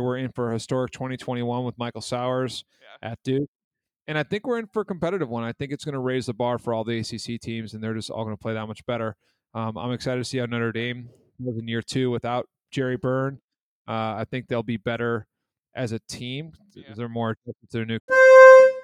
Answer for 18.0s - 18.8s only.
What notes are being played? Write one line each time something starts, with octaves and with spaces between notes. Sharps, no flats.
C5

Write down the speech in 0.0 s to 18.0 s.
we're in for a historic 2021 with Michael Sowers Yeah. at Duke. And I think we're in for a competitive one. I think it's going to raise the bar for all the ACC teams, and they're just all going to play that much better. Um, I'm excited to see how Notre Dame was in year two without Jerry Byrne. Uh, I think they'll be better as a team. Yeah. They're more to their new